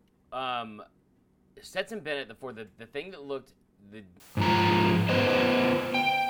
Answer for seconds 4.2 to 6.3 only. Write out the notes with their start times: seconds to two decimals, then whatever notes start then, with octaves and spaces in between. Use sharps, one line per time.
4.37 G#2 F3 A#5
5.09 B3 B4 C5 D#5
5.94 G5